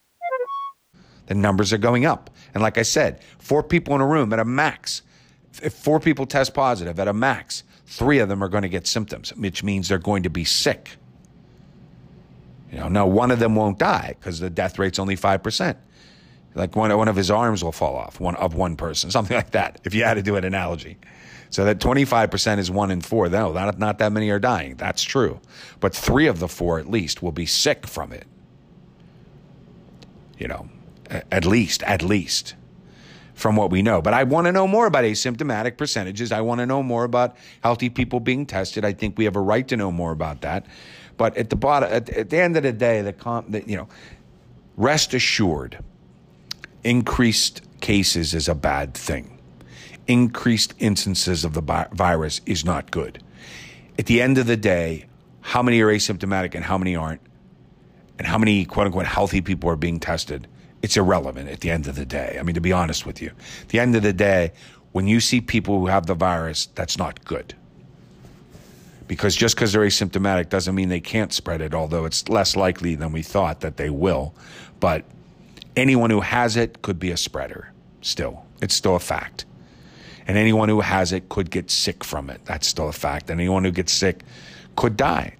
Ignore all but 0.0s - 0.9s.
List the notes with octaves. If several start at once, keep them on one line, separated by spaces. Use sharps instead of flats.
F5
C5
B4
C#6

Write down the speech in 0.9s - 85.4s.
The numbers are going up. And like I said, four people in a room at a max if four people test positive at a max, three of them are going to get symptoms, which means they're going to be sick. You know, now one of them won't die because the death rate's only 5%. Like one, one of his arms will fall off, one of one person, something like that, if you had to do an analogy. So that 25% is one in four. No, not, not that many are dying. That's true. But three of the four, at least, will be sick from it. You know, at least, at least from what we know. But I want to know more about asymptomatic percentages. I want to know more about healthy people being tested. I think we have a right to know more about that. But at the bottom, at, at the end of the day, the, com, the you know, rest assured, increased cases is a bad thing. Increased instances of the virus is not good. At the end of the day, how many are asymptomatic and how many aren't, and how many quote unquote healthy people are being tested, it's irrelevant at the end of the day. I mean, to be honest with you, at the end of the day, when you see people who have the virus, that's not good because just because they're asymptomatic doesn't mean they can't spread it, although it's less likely than we thought that they will. But anyone who has it could be a spreader still. It's still a fact. And anyone who has it could get sick from it. That's still a fact. And anyone who gets sick could die.